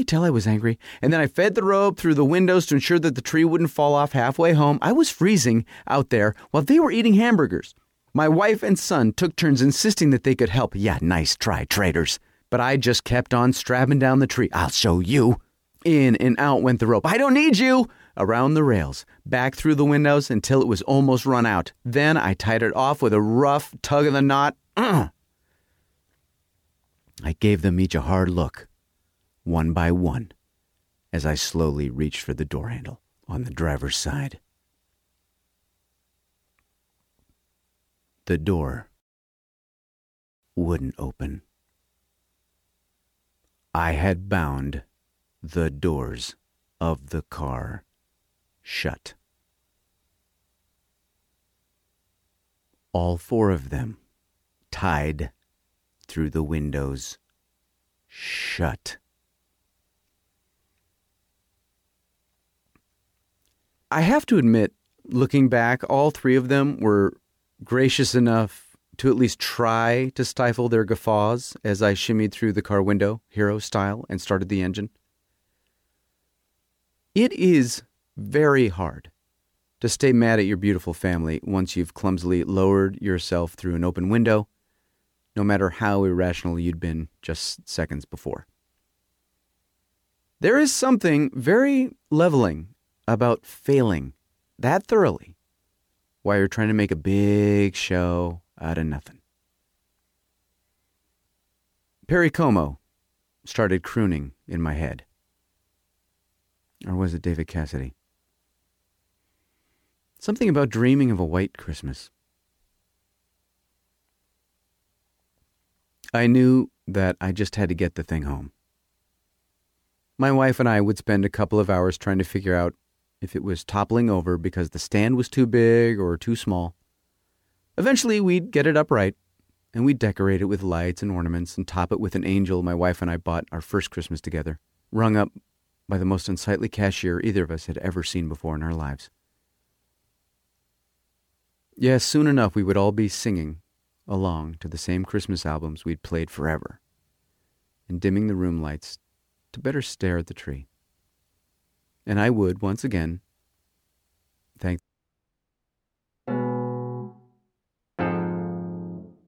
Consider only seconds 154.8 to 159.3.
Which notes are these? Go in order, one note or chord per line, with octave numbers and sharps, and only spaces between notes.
B2 G#3
F2 G#2 F3 A4 F#5